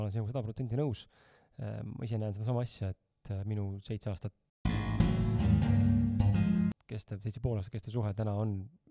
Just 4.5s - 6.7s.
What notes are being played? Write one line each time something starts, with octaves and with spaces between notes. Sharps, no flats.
A1 G#2
F#1 A2 E3 F#3
D#2 G#2 D#3 G3
C#2 G2 A#3
G2
F3 G#3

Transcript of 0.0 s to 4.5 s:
olen sinuga sada protsenti nõus äh,. ma ise näen sedasama asja, et äh, minu seitse aastat